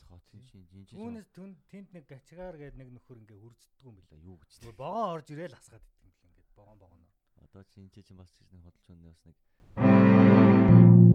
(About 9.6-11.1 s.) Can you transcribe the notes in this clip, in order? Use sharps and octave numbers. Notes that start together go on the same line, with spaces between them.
A2 C3 G3
A#2 F3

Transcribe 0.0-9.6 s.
Хотын чинь жинжин. Түүнээс түн- тэнд нэг гачгаар гээд нэг нөхөр ингээ хүрцдэггүй юм бэл. юу гэж. Богоон орж ирээл хасгаад идэв юм бэл ингээд богоон богооноор. Одоо чи энэ чинь бас ч нэг хөдөлж өнөө бас нэг